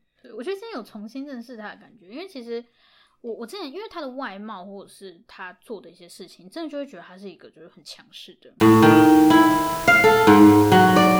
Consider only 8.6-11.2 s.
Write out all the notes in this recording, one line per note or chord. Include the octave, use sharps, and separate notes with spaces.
A2
D#3
E4
F5
A4
G#2
F#3
D5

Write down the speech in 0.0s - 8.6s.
对，我觉得今天有重新认识他的感觉，因为其实我我之前因为他的外貌或者是他做的一些事情，真的就会觉得他是一个就是很强势的人。